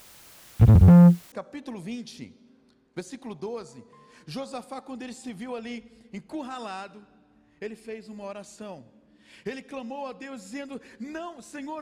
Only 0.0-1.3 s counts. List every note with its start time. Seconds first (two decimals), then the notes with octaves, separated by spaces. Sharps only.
0.61 A#2
0.68 A2
0.74 F2
0.81 F#2
0.88 F3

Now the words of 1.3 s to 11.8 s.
capítulo 20, versículo 12, Josafá, quando ele se viu ali encurralado, ele fez uma oração. Ele clamou a Deus dizendo: Não, Senhor,